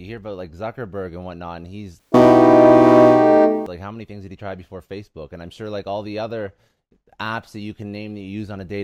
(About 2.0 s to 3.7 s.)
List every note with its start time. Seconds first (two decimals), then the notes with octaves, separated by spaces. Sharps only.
2.15 B2 D#4 E4 G4
3.20 A3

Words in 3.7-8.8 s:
like, how many things did he try before Facebook? And I'm sure like all the other apps that you can name that you use on a day